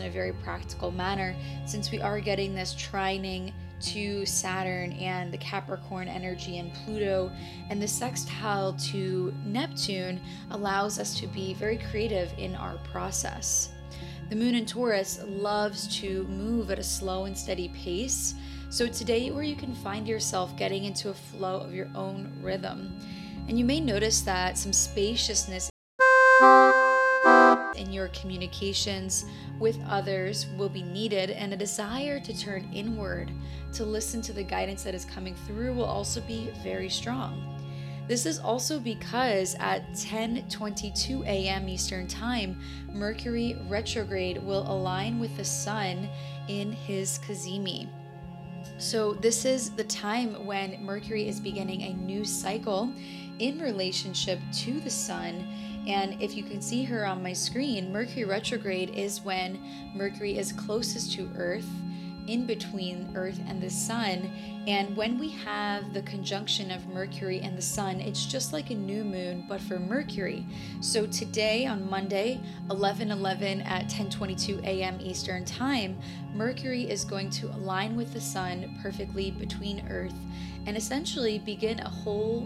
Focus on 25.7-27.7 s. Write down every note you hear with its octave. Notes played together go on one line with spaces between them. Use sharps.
C5
C4 G4
B3 E4 G4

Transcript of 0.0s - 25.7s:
in a very practical manner since we are getting this trining to Saturn and the Capricorn energy and Pluto and the sextile to Neptune allows us to be very creative in our process. The moon in Taurus loves to move at a slow and steady pace. So today where you can find yourself getting into a flow of your own rhythm. And you may notice that some spaciousness